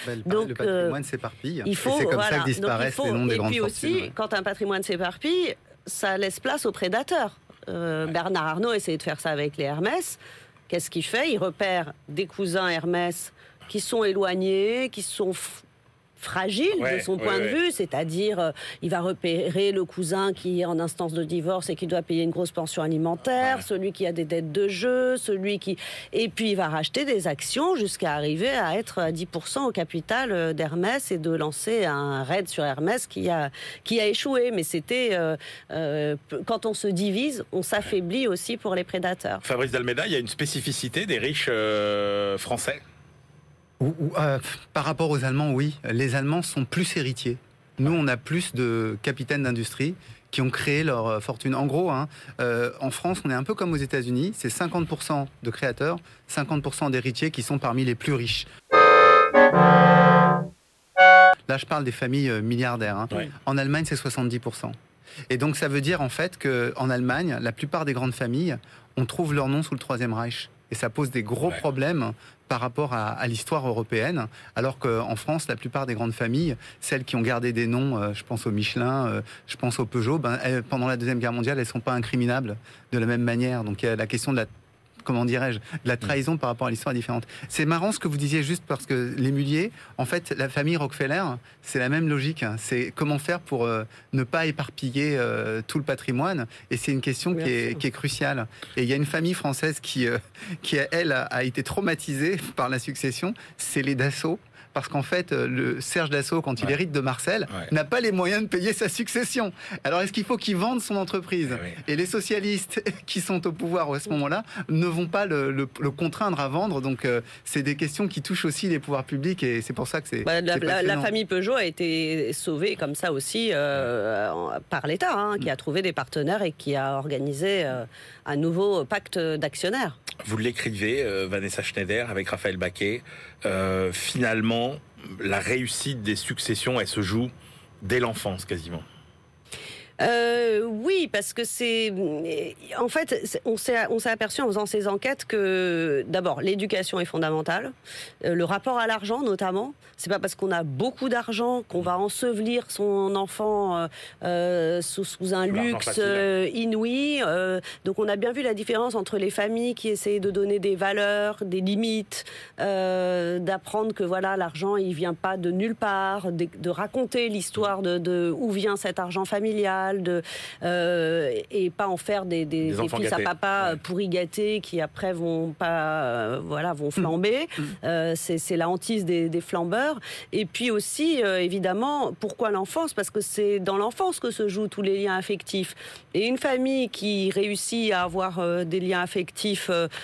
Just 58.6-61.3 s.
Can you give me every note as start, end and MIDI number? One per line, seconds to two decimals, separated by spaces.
58.72 59.25 40
58.72 59.25 69
58.72 59.25 72
58.72 59.25 87
59.34 59.45 55
59.34 59.45 56
59.34 59.45 59
59.34 59.45 62
59.34 59.45 73
59.52 60.43 38
59.52 60.43 50
59.52 60.43 51
59.52 60.43 53
60.97 61.31 73
60.97 61.31 78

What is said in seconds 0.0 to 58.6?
Ben, le, Donc, le patrimoine s'éparpille. Il faut et c'est comme voilà. ça que Donc, il faut- les noms des et puis aussi quand un patrimoine s'éparpille, ça laisse place aux prédateurs. Euh, Bernard Arnault essayait de faire ça avec les Hermès. Qu'est-ce qu'il fait? Il repère des cousins Hermès qui sont éloignés, qui sont f- fragiles Ouais, de son ouais, point ouais. de vue, c'est-à-dire euh, il va repérer le cousin qui est en instance de divorce et qui doit payer une grosse pension alimentaire, celui qui a des dettes de jeu, celui qui et puis il va racheter des actions jusqu'à arriver à être à 10% au capital euh, d'Hermès et de lancer un raid sur Hermès qui a qui a échoué. Mais c'était euh, euh, quand on se divise, on s'affaiblit aussi pour les prédateurs. Fabrice Dalmeda, il y a une spécificité des riches euh, français? Euh, par rapport aux Allemands, oui. Les Allemands sont plus héritiers. Nous, on a plus de capitaines d'industrie qui ont créé leur euh, fortune. En gros, hein, euh, en France, on est un peu comme aux États-Unis. C'est 50% de créateurs, 50% d'héritiers qui sont parmi les plus riches.